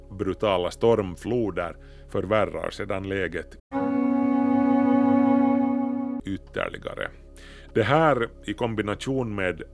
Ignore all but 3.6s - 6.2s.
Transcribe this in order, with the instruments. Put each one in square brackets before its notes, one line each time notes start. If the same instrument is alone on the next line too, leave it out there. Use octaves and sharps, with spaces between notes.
[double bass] B3 C#4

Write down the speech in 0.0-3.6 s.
brutala stormfloder förvärrar sedan läget